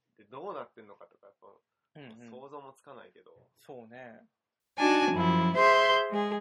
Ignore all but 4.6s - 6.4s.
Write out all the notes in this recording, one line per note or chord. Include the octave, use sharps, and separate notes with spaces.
D4 D#4 F#4 G#5 A5
F#2 F3 E4
G#4 C5 E5 C6 G6
G#3 G#4